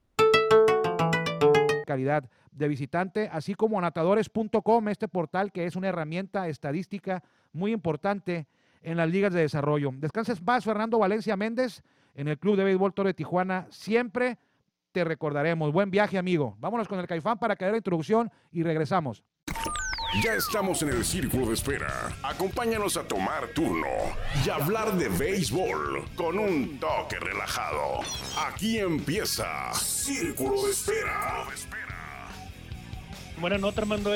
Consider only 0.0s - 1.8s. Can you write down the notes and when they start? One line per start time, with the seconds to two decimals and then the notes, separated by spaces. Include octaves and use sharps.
0.19 A4
0.34 E5
0.51 A3
0.68 F#4
0.84 F3
0.99 E3
1.13 B4
1.26 D5
1.41 D3
1.54 G#4
1.69 D#5